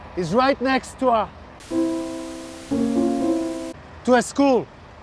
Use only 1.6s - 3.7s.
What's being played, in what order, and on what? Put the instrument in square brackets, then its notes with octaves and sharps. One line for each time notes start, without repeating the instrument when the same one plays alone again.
[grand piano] C4 E4
A#3 C#4
C#4 F4
C4 E4